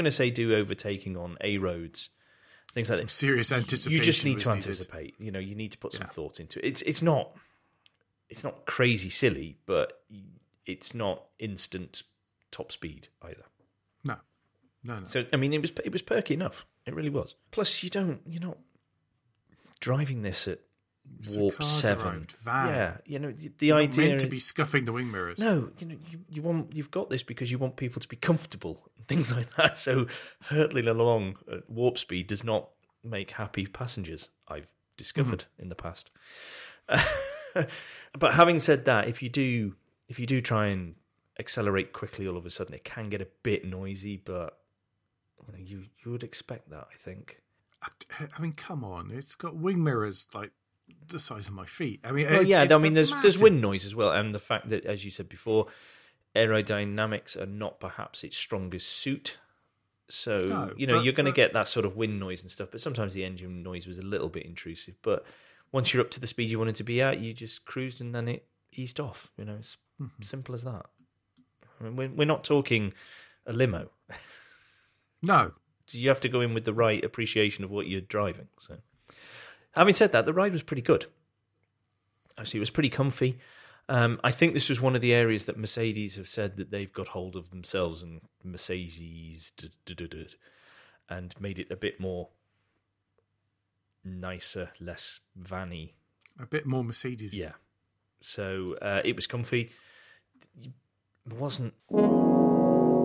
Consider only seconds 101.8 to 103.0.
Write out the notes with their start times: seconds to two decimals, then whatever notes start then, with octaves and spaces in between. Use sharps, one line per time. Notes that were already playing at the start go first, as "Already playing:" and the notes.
101.92 F#1 E2 C#3 F#3 G#3